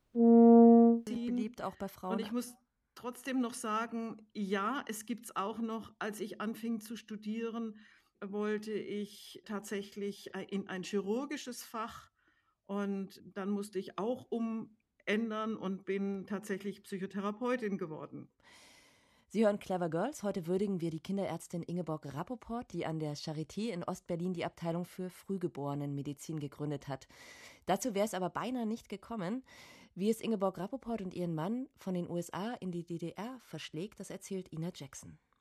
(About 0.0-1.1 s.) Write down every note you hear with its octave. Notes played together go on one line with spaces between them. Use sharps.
A#3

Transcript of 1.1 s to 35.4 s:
sehr beliebt auch bei Frauen. Und ich muss trotzdem noch sagen, ja, es gibt es auch noch, als ich anfing zu studieren, wollte ich tatsächlich in ein chirurgisches Fach und dann musste ich auch um ändern und bin tatsächlich Psychotherapeutin geworden. Sie hören Clever Girls. Heute würdigen wir die Kinderärztin Ingeborg Rappoport, die an der Charité in Ostberlin die Abteilung für Frühgeborenenmedizin gegründet hat. Dazu wäre es aber beinahe nicht gekommen. Wie es Ingeborg Rappoport und ihren Mann von den USA in die DDR verschlägt, das erzählt Ina Jackson.